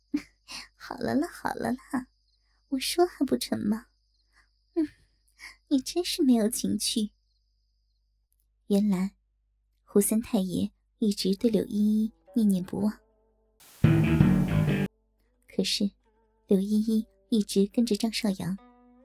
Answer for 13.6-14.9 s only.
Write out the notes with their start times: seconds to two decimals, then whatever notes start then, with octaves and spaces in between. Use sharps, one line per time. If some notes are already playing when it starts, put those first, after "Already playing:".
13.84 A2 D#3 E3
14.03 D#2 E3
14.20 F#1 D3 F#3 A#3
14.47 G#1 G2
14.67 D3 F3 G3